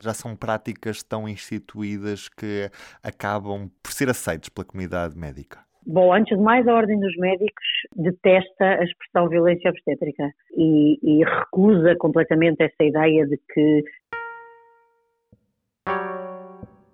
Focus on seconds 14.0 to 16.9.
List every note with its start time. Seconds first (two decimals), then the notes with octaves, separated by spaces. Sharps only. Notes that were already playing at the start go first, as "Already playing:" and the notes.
14.13 A#4
15.87 F#3 G3 G4 C#5 D5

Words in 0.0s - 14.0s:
Já são práticas tão instituídas que acabam por ser aceitas pela comunidade médica? Bom, antes de mais, a Ordem dos Médicos detesta a expressão violência obstétrica e, e recusa completamente essa ideia de que